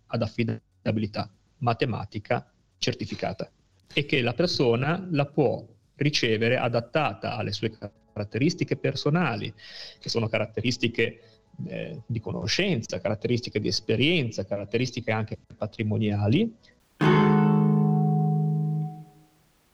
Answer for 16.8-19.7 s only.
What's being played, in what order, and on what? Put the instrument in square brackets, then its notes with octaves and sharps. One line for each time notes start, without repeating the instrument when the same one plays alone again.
[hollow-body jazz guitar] D#3 G#3 F#4 A4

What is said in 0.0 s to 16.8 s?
ad affidabilità matematica certificata e che la persona la può ricevere adattata alle sue caratteristiche personali, che sono caratteristiche eh, di conoscenza, caratteristiche di esperienza, caratteristiche anche patrimoniali